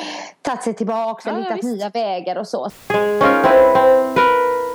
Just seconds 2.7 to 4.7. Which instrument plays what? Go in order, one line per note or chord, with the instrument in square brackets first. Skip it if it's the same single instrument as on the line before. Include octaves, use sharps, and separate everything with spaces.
[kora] G#3 G#4
C#4 D#4 F4 A#4
C4 E4 B4
C4
A#4 B4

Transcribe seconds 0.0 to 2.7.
tagit sig tillbaka och Ja, ja, hittat visst. nya vägar och så.